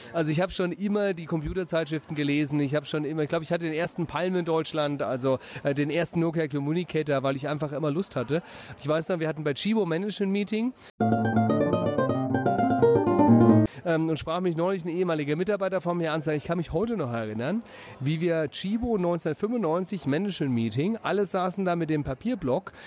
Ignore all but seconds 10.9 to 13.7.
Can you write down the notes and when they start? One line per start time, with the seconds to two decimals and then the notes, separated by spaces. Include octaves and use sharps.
11.00 A2 F5
11.12 F5
11.17 A2
11.25 G5
11.32 A2 F5
11.49 D3 D#5
11.60 D5
11.66 F3
11.73 D#5
11.81 D3 D5
11.98 C3 C5
12.09 D#5
12.14 C3
12.30 C3 G5
12.45 G3 F5
12.58 F5
12.63 C4
12.70 F5
12.78 C3 A#4
12.95 D4 G4
13.07 G3 F4
13.19 D4
13.27 A#2 D#4
13.40 A2 F4
13.49 D#4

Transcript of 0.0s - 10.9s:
Also ich habe schon immer die Computerzeitschriften gelesen. Ich habe schon immer, ich glaube, ich hatte den ersten Palm in Deutschland, also äh, den ersten Nokia Communicator, weil ich einfach immer Lust hatte. Ich weiß noch, wir hatten bei Chibo Management Meeting